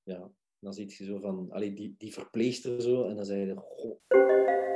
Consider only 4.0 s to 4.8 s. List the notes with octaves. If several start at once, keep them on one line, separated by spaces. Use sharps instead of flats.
C#4 G4 C5
D#5
F5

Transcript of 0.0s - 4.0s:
Ja. Dan zie je zo van, allee, die, die verpleegster zo, en dan zei je, god,